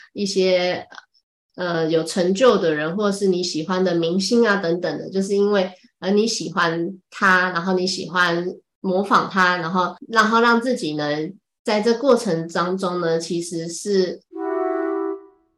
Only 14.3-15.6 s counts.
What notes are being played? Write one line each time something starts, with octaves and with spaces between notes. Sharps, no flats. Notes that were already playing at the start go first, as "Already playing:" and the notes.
E4 F#4 G4